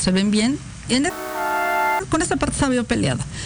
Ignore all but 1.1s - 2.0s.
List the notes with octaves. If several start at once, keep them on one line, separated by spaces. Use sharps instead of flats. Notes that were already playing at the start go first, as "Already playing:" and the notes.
Already playing: A3 D#4 F#4
F5 A5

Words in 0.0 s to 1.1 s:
se ven bien. Y